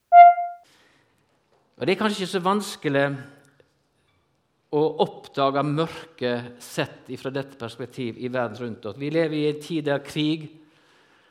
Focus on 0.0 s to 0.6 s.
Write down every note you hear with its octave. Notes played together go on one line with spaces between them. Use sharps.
F5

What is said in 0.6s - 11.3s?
Og Det er kanskje ikke så vanskelig å oppdage mørket sett fra dette perspektiv i verden rundt oss. Vi lever i en tid der krig,